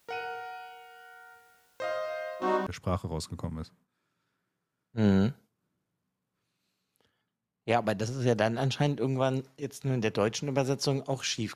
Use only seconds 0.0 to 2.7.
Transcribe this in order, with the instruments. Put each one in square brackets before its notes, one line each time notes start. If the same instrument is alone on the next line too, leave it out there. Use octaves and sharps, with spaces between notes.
[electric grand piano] A#4 F#5 D#7
C5 D#5 F5
[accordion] G3 D#4 F#4 [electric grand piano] C4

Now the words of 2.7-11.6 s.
der Sprache rausgekommen ist. Mhm. Ja, aber das ist ja dann anscheinend irgendwann jetzt in der deutschen Übersetzung auch schief